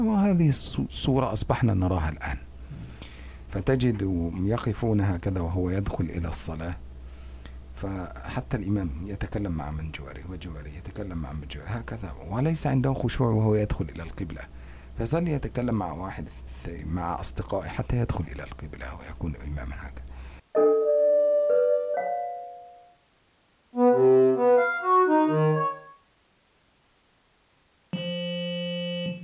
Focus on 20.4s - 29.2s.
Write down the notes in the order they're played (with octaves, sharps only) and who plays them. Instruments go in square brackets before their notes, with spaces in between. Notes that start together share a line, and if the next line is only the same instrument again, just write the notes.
[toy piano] D4 A4 D#5
[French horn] D5
[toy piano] B4
C#5 F5
[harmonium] B3
C3
B3
F5
F#4
D#4
D#3
C#5
[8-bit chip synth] F3